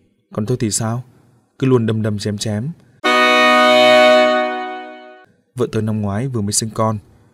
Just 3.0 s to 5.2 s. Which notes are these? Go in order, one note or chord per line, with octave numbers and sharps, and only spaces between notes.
B3 D#4 F#4 D#5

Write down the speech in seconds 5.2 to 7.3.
Vợ tôi năm ngoái vừa mới sinh con.